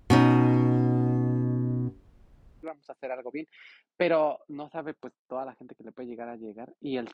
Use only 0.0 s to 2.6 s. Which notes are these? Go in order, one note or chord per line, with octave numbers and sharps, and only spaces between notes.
B2 C#4 D#4